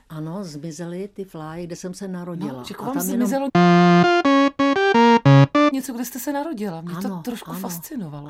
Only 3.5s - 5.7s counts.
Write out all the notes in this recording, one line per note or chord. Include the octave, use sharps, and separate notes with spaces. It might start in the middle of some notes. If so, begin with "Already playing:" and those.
F3
F4
C#4
C#4
G4
A#3
C#3
D4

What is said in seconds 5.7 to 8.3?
něco, kde jste se narodila. Mě ano, to trošku ano, fascinovalo.